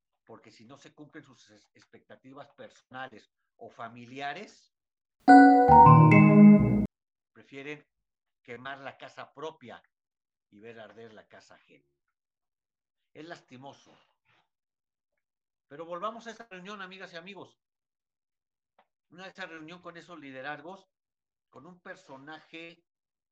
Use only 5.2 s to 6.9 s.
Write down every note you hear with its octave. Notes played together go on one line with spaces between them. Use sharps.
C#4 B4 F#5 F#6
D#2 G5 A#5
A#2 D#3 C6
G#3 C7 C#7 E7
B1